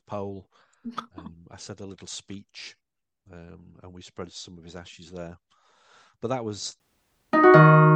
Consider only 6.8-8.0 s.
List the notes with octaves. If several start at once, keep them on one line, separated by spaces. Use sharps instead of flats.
D#4
F#4
D#3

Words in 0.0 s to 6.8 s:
Pole. Um, I said a little speech, um, and we spread some of his ashes there. But that was